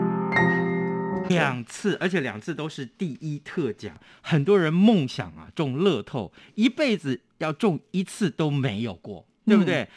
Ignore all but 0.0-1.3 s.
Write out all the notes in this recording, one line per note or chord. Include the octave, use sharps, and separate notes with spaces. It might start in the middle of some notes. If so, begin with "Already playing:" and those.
Already playing: C3 F3 G#3
C7
C3 F3 G#3 A#6
F#3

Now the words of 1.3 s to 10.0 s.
两次，而且两次都是第一特奖。很多人梦想啊中乐透，一辈子要中一次都没有过，对不对？